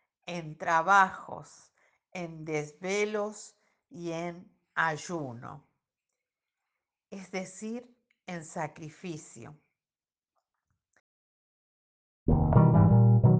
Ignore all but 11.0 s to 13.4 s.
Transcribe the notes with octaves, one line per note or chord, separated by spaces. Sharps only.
F1 D#2
B2 D#3 E3 G3
E1 G#2 E3 G3
A#2 G3
B2 D#3 F#3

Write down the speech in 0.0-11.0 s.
en trabajos, en desvelos y en ayuno, es decir, en sacrificio.